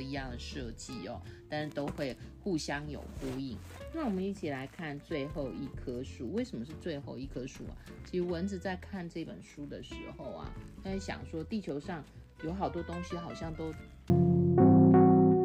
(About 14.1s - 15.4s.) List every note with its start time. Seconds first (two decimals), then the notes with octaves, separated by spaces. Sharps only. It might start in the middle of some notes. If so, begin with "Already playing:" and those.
Already playing: F#2 C#3 F3 F4
14.58 G#2 E3 G3 C4 F#4
14.94 F#4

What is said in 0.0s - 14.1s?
一样的设计哦，是都会互相有呼应。那我们一起来看最后一棵树，为什么是最后一棵树啊？其实蚊子在看这本书的时候啊，他在想说，地球上有好多东西好像都